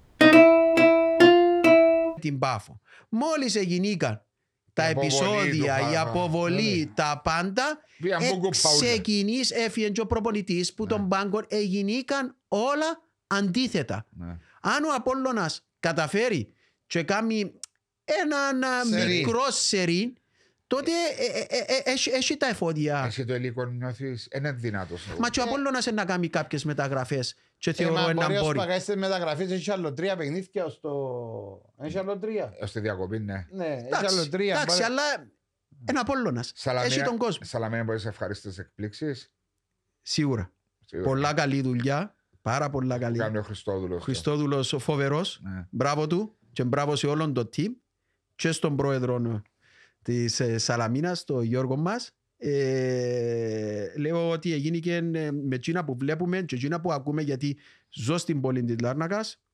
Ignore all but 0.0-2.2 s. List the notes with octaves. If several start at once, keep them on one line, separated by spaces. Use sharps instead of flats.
D#4
E4
E4
F4
E4